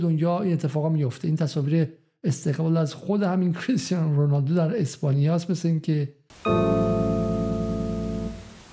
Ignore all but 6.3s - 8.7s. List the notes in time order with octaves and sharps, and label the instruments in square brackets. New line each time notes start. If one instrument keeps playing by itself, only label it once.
[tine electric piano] A1 F#2 F3 G3 A3 D#6